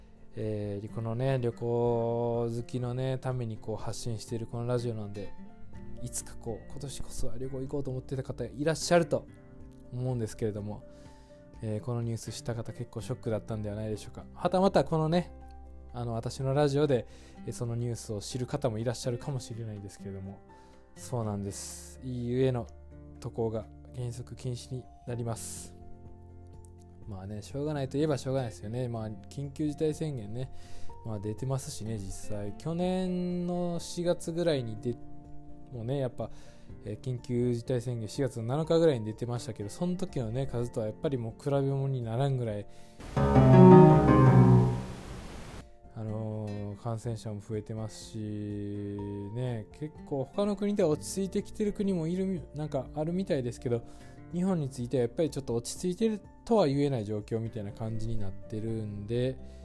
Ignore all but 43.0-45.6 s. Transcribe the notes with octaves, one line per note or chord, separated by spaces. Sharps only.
C#2
C3
F#3
D#3
C#2
C3
B1